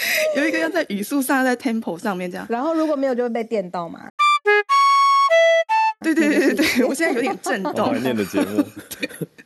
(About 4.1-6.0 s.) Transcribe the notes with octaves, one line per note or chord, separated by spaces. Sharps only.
D6
G#4
C#6
E5
A5